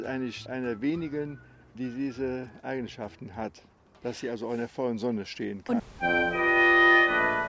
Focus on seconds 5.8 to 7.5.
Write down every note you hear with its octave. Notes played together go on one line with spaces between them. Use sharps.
F2 D3 C4 G5
F4 G4 B4 D5 D#5
A#1 A3 D4 B4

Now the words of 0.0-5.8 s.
eigentlich eine der wenigen, die diese Eigenschaften hat, dass sie also auch in der vollen Sonne stehen kann.